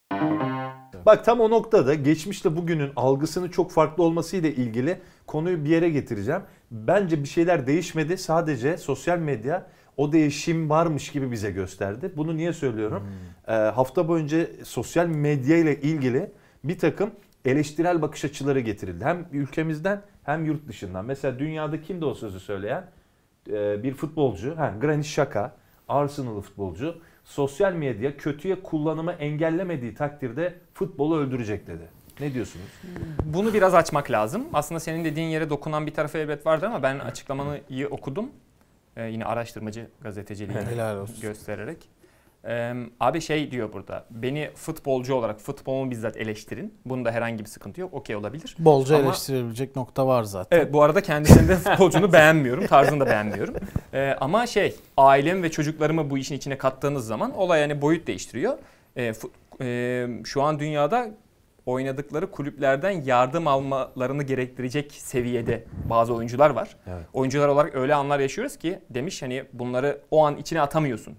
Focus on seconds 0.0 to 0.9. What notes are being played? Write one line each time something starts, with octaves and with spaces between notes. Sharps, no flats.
G2
D#3
G#2
C3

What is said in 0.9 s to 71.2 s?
Bak tam o noktada geçmişle bugünün algısının çok farklı olmasıyla ilgili konuyu bir yere getireceğim. Bence bir şeyler değişmedi. Sadece sosyal medya o değişim varmış gibi bize gösterdi. Bunu niye söylüyorum? Ee, hafta boyunca sosyal medya ile ilgili bir takım eleştirel bakış açıları getirildi. Hem ülkemizden hem yurt dışından. Mesela dünyada kimdi o sözü söyleyen? Ee, bir futbolcu, ha, Granit Xhaka, Arsenal'lı futbolcu. Sosyal medya kötüye kullanımı engellemediği takdirde futbolu öldürecek dedi. Ne diyorsunuz? Bunu biraz açmak lazım. Aslında senin dediğin yere dokunan bir tarafı elbet vardı ama ben açıklamanı iyi okudum. Ee, yine araştırmacı gazeteciliğini göstererek. Ee, abi şey diyor burada. Beni futbolcu olarak futbolumu bizzat eleştirin. Bunda herhangi bir sıkıntı yok. Okey olabilir. Bolca Ama- eleştirilebilecek nokta var zaten. Evet bu arada kendisinde futbolcunu beğenmiyorum. Tarzını da beğenmiyorum. Ee, ama şey ailem ve çocuklarımı bu işin içine kattığınız zaman olay yani boyut değiştiriyor. Fu- e, şu an dünyada oynadıkları kulüplerden yardım almalarını gerektirecek seviyede bazı oyuncular var. Evet. Oyuncular olarak öyle anlar yaşıyoruz ki demiş hani bunları o an içine atamıyorsun.